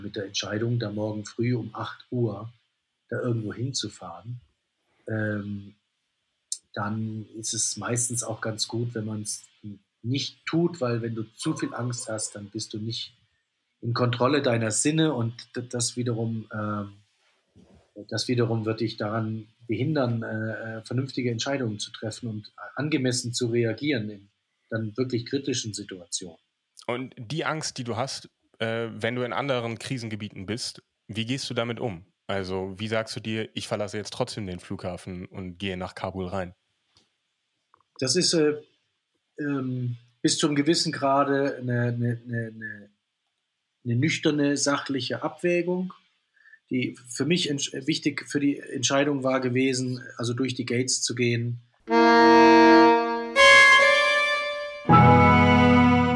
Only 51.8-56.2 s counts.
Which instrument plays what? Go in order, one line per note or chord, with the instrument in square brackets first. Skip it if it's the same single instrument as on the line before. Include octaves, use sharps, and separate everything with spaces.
[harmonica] A#3 [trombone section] E4
[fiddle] C#5 C6
D5
[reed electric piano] F#2 B2 E3 [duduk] G#3 [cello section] B3 [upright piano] G#5 E6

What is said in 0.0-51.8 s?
mit der Entscheidung, da morgen früh um 8 Uhr da irgendwo hinzufahren, ähm, dann ist es meistens auch ganz gut, wenn man es nicht tut, weil wenn du zu viel Angst hast, dann bist du nicht in Kontrolle deiner Sinne und das wiederum, äh, das wiederum wird dich daran behindern, äh, äh, vernünftige Entscheidungen zu treffen und angemessen zu reagieren in dann wirklich kritischen Situationen. Und die Angst, die du hast, äh, wenn du in anderen Krisengebieten bist, Wie gehst du damit um? Also, wie sagst du dir, ich verlasse jetzt trotzdem den Flughafen und gehe nach Kabul rein? Das ist äh, ähm, bis zum gewissen Grade eine, eine, eine, eine, nüchterne, sachliche Abwägung, die für mich wichtig für die Entscheidung war gewesen, also durch die Gates zu gehen,